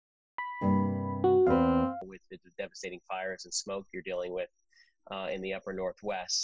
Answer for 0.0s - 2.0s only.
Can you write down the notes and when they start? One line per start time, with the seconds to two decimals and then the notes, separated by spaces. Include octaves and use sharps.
0.38 B5
0.61 G2 C3 A#3
1.24 F#4
1.47 E2 C4 B4 F5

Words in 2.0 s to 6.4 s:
with the, the devastating fires and smoke you're dealing with uh, in the upper northwest.